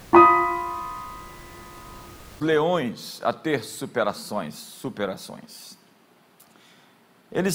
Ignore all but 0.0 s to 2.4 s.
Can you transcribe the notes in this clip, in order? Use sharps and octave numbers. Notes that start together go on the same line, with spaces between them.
F4 B5 D#6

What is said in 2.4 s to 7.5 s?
leões a ter superações, superações. Eles